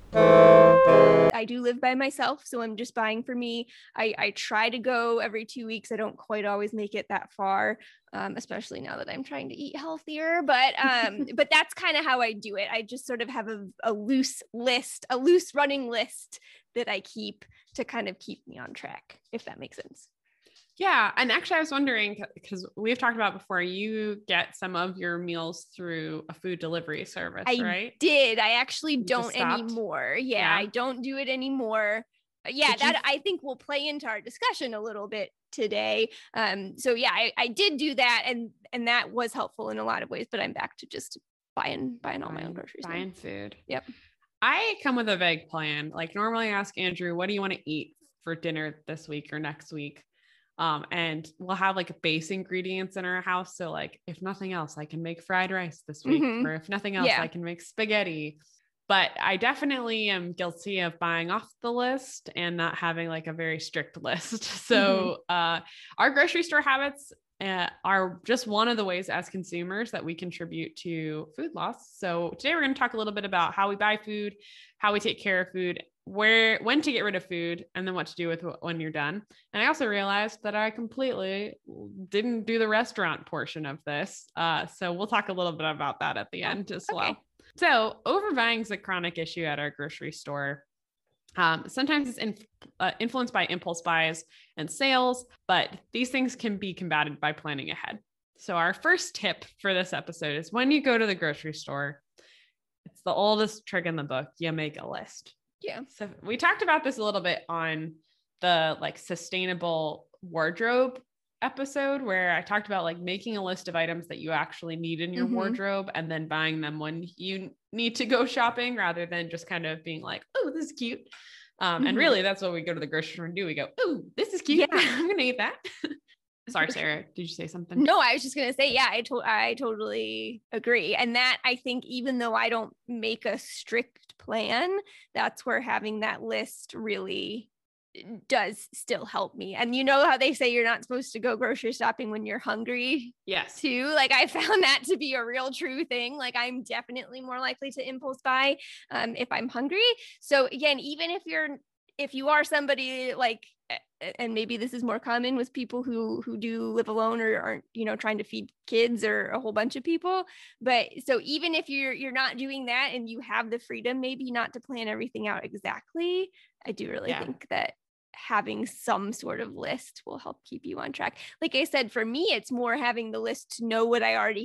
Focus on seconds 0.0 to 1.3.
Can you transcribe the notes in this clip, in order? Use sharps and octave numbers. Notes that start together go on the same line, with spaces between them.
G#2 E3 A3 C5
C3 E3 G#3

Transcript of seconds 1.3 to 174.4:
I do live by myself, so I'm just buying for me. I, I try to go every two weeks. I don't quite always make it that far, um, especially now that I'm trying to eat healthier. But um, but that's kind of how I do it. I just sort of have a, a loose list, a loose running list that I keep to kind of keep me on track, if that makes sense. Yeah. And actually, I was wondering because we've talked about before, you get some of your meals through a food delivery service, I right? did. I actually you don't anymore. Yeah, yeah, I don't do it anymore. Uh, yeah, did that you... I think will play into our discussion a little bit today. Um, so yeah, I, I did do that and and that was helpful in a lot of ways, but I'm back to just buying buying all my own groceries. Buying now. food. Yep. I come with a vague plan. Like normally I ask Andrew, what do you want to eat for dinner this week or next week? Um, and we'll have like base ingredients in our house. So, like, if nothing else, I can make fried rice this week, mm-hmm. or if nothing else, yeah. I can make spaghetti. But I definitely am guilty of buying off the list and not having like a very strict list. So, mm-hmm. uh, our grocery store habits uh, are just one of the ways as consumers that we contribute to food loss. So, today we're going to talk a little bit about how we buy food, how we take care of food, where when to get rid of food and then what to do with when you're done. And I also realized that I completely didn't do the restaurant portion of this. Uh, so we'll talk a little bit about that at the end as okay. well. So overbuying is a chronic issue at our grocery store. Um, sometimes it's in, uh, influenced by impulse buys and sales, but these things can be combated by planning ahead. So our first tip for this episode is when you go to the grocery store, it's the oldest trick in the book. You make a list yeah. So we talked about this a little bit on the like sustainable wardrobe episode where I talked about like making a list of items that you actually need in your mm-hmm. wardrobe and then buying them when you need to go shopping rather than just kind of being like, oh, this is cute. Um, mm-hmm. And really, that's what we go to the grocery store and do. We go, oh, this is cute. Yeah. I'm going to eat that. Sorry, Sara. Did you say something? No, I was just gonna say, yeah, I to- I totally agree. And that I think even though I don't make a strict plan, that's where having that list really eh, does still help me. And you know how they say you're not supposed to go grocery shopping when you're hungry? Yes. Too. Like I found that to be a real true thing. Like I'm definitely more likely to impulse buy um, if I'm hungry. So again, even if you're if you are somebody like and maybe this is more common with people who who do live alone or aren't you know trying to feed kids or a whole bunch of people. But so even if you're you're not doing that and you have the freedom maybe not to plan everything out exactly i do really yeah. think that having some sort of list will help keep you on track. Like i said for me it's more having the list to know what i already